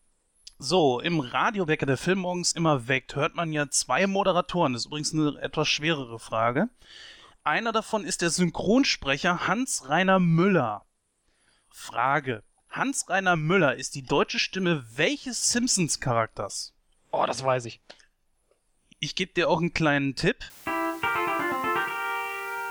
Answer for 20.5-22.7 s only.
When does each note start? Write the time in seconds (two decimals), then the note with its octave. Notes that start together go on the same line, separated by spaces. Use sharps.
20.67 E4 G4
21.03 G4 A#4
21.15 F4 A4
21.27 E4 G4
21.39 D4 F4
21.52 C4
21.64 F4 A4
21.76 G4 A#4
21.87 G4 A#4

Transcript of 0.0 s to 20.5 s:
So, im Radiowecker der Film morgens immer weckt, hört man ja zwei Moderatoren. Das ist übrigens eine etwas schwerere Frage. Einer davon ist der Synchronsprecher Hans-Rainer Müller. Frage. Hans-Rainer Müller ist die deutsche Stimme welches Simpsons-Charakters? Oh, das weiß ich. Ich gebe dir auch einen kleinen Tipp.